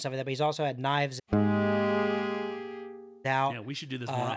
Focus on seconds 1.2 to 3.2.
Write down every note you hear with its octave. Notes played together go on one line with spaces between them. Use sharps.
G#2 G#3 A#3 G4 G#4